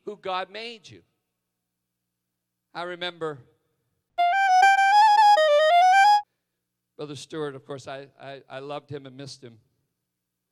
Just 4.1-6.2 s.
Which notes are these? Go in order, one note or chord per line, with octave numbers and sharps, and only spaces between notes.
F5
G5
F#5
G5
G5
G#5
A5
G#5
A5
G#5
D#5
D5
D#5
F5
F#5
G5
G#5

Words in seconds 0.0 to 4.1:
who God made you. I remember